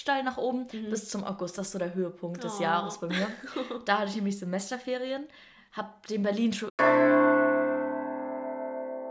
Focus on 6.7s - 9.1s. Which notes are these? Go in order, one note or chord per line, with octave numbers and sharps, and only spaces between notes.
C3 A3 D4 E4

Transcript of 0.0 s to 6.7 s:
steil nach oben mhm. bis zum August. Das ist so der Höhepunkt des oh. Jahres bei mir. Da hatte ich nämlich Semesterferien, habe den Berlin-Trip